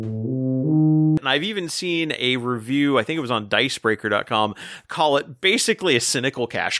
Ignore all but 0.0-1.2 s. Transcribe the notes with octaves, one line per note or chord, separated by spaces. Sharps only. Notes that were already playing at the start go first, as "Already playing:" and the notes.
Already playing: A2
C3
D#3